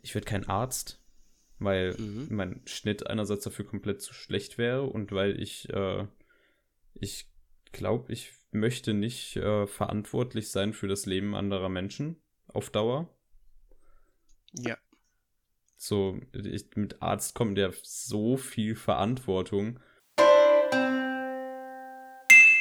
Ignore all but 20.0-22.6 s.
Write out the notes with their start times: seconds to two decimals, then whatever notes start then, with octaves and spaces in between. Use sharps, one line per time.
20.18 D4 E4 C5
20.72 C4
22.30 C7 E7